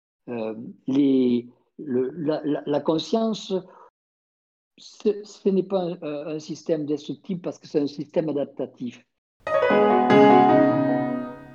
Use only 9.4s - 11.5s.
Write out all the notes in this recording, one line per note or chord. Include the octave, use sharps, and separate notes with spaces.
D#5
C#5
B4
G#3 B3 G#4
B3 F#4
C#3 G#3 G#4
B3 F#4
C#3 D#4
C#3
B3